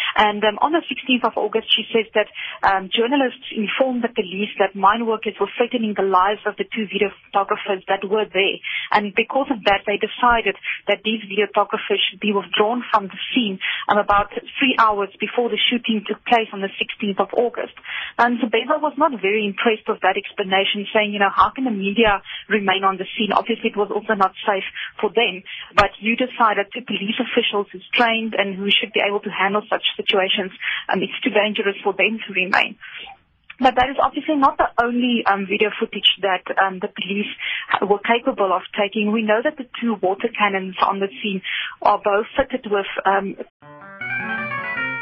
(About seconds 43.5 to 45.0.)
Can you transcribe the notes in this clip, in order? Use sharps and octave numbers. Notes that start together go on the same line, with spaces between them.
D3
G3
B2 F#5
G5
F#3 A3 G#5
G5
B2 D5
C#5
F#3 A3
B4
C3 A#4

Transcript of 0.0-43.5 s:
And um, on the 16th of August, she says that um, journalists informed the police that mine workers were threatening the lives of the two video photographers that were there, and because of that, they decided that these videographers should be withdrawn from the scene um, about three hours before the shooting took place on the 16th of August. And Sabeza was not very impressed with that explanation, saying, you know, how can the media remain on the scene? Obviously, it was also not safe for them, but you decided to police officials who's trained and who should be able to handle such situations, um, it's too dangerous for them to remain. But that is obviously not the only um, video footage that um, the police were capable of taking. We know that the two water cannons on the scene are both fitted with um,